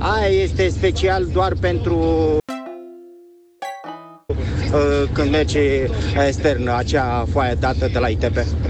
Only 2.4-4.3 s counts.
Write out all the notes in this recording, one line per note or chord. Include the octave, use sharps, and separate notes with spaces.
C4 E5
F4
C#5 G5 B6
E3 D#4 B5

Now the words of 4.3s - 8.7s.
uh, când merge externă, acea foaie dată de la ITP.